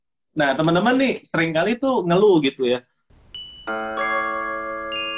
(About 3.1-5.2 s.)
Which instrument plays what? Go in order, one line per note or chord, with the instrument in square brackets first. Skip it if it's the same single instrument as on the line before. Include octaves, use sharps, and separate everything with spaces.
[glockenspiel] F#7
[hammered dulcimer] A2 [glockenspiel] F6
[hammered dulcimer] C#5 [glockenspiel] D6 G#6 C7
[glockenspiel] D#7 F7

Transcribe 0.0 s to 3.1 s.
nah teman-teman nih sering kali tuh ngeluh gitu ya.